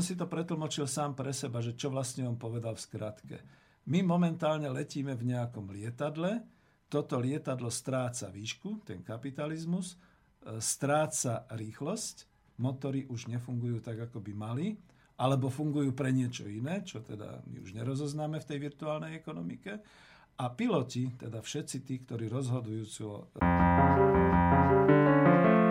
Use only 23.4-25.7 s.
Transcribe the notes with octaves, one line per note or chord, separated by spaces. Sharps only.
F2
F2
C#3
G3
F2
F2
C#3
G3
D3
C#4
F3
A3